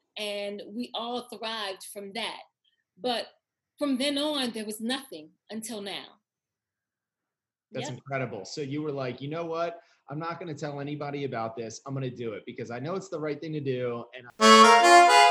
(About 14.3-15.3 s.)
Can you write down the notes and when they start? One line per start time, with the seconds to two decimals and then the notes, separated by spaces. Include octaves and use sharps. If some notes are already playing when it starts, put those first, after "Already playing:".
14.42 A3 C#5
14.63 A#4 F5
14.82 C#4 F4
15.08 G#4 B4 F5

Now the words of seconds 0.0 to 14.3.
and we all thrived from that. But from then on, there was nothing until now. That's yep. incredible. So you were like, you know what? I'm not going to tell anybody about this. I'm going to do it because I know it's the right thing to do, and